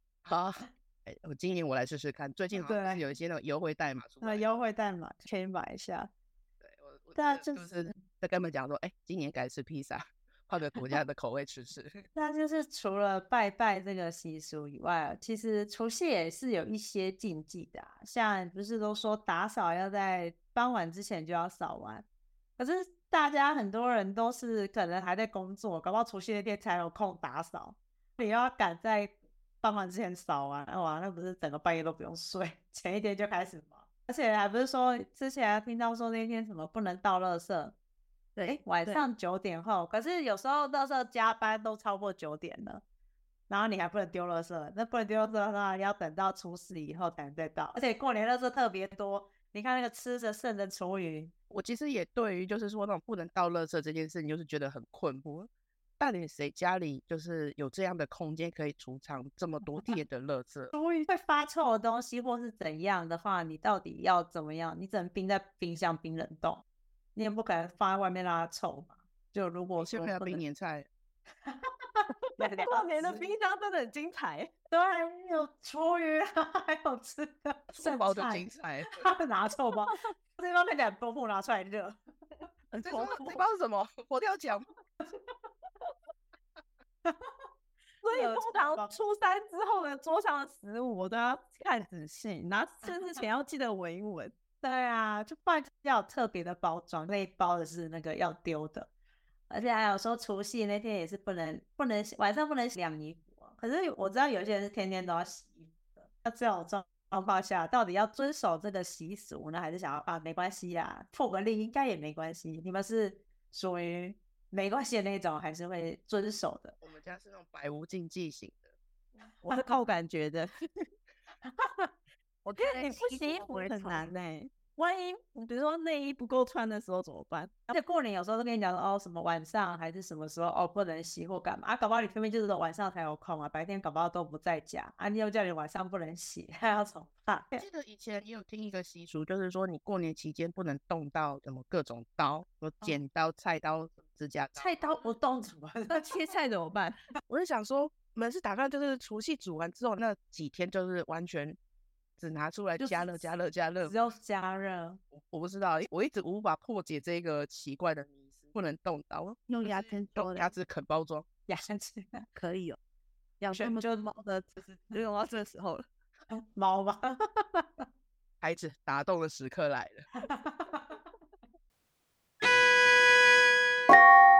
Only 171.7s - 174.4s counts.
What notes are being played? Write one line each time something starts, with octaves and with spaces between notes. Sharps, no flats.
B4 G#6
F5 G5 C#6 A#6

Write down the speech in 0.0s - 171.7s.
好，哎，我今年我来试试看，最近好像有一些那种优惠代码出来。那优惠代码可以买一下。对我，我就是在跟他们讲说，哎、今年改吃披萨，换个国家的口味吃吃。那就是除了拜拜这个习俗以外，其实除夕也是有一些禁忌的、啊，像不是都说打扫要在傍晚之前就要扫完，可是大家很多人都是可能还在工作，搞不好除夕那天才有空打扫，你要赶在傍晚之前扫完，哇，那不是整个半夜都不用睡，前一天就开始忙，而且还不是说之前还听到说那天什么不能倒垃圾。对哎，晚上九点后，可是有时候垃圾加班都超过九点了，然后你还不能丢垃圾，那不能丢垃圾的话，要等到初四以后才能再倒，而且过年垃圾特别多，你看那个吃着剩的厨余，我其实也对于就是说那种不能倒垃圾这件事情，就是觉得很困惑。到底谁家里就是有这样的空间可以储藏这么多 天的垃圾？厨余会发臭的东西或是怎样的话，你到底要怎么样？你只能冰在冰箱冰冷冻，你也不可能放在外面让它臭嘛。就如果现在要冰年菜，过年的冰箱真的很精彩，对，有厨余啊， 还有吃的臭剩包的菜精彩。他们拿臭包，这包看起来很丰富，拿出来热。很这丰富包这。包是什么？佛跳墙。所以通常初三之后的桌上的食物我都要看仔细，然后吃之前要记得闻一闻。对啊，就不然就要有特别的包装，那一包的是那个要丢的，而且还有说除夕那天也是不能不能晚上不能晾衣可是我知道有些人是天天都要洗衣服的，那这种状状况下，到底要遵守这个习俗呢，还是想要啊没关系啦，破个例应该也没关系？你们是属于没关系的那种，还是会遵守的？我们家是那种百无禁忌型的。我是靠感觉的我觉得你不洗衣服很难呢、万一比如说内衣不够穿的时候怎么办？而且过年有时候都跟你讲说哦，什么晚上还是什么时候哦不能洗或干嘛啊？搞不好你偏偏就是晚上才有空啊，白天搞不好都不在家啊，你又叫你晚上不能洗， 还要怎么办？记得以前也有听一个习俗，就是说你过年期间不能动到什么各种刀，有剪刀、菜刀、指甲刀。菜刀不动怎么？那切菜怎么办？我是想说，我们是打算就是除夕煮完之后那几天，就是完全只拿出来加热、加热、加热只。有加热。我我不知道，我一直无法破解这个奇怪的迷思，不能动刀，用牙签用牙齿啃包装。牙齿可以哦。养这么多猫的，就是就用到这个时候了。猫吧，孩子打动的时刻来了。